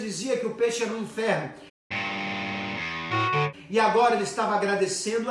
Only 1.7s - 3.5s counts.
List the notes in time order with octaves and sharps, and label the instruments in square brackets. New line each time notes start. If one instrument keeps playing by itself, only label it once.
[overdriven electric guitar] G2 A#2
E2
[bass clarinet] A2 [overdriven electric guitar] B3 A#4 [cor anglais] F#4
[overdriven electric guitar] A2 [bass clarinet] D3